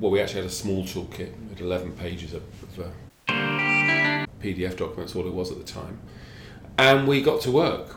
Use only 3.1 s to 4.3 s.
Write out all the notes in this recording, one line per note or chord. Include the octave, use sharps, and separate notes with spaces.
D3 G3 A#3 C5
G4
E4
D4